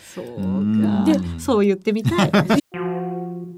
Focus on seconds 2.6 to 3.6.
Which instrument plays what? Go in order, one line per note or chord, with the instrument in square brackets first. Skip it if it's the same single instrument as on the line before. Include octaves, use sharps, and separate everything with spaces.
[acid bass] F3 [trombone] F#4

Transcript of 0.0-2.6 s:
そうか。で、そう言ってみたい。